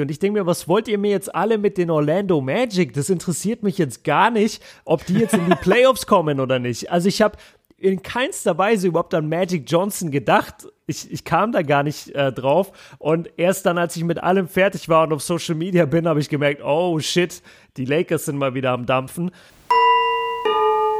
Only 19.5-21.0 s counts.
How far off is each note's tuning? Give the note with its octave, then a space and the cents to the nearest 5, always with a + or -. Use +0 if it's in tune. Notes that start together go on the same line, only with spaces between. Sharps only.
A#4 -15 B5 +0
A4 -35 A5 -35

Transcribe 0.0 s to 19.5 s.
Und ich denke mir, was wollt ihr mir jetzt alle mit den Orlando Magic? Das interessiert mich jetzt gar nicht, ob die jetzt in die Playoffs kommen oder nicht. Also ich habe in keinster Weise überhaupt an Magic Johnson gedacht. Ich, ich kam da gar nicht äh, drauf. Und erst dann, als ich mit allem fertig war und auf Social Media bin, habe ich gemerkt, oh shit, die Lakers sind mal wieder am Dampfen.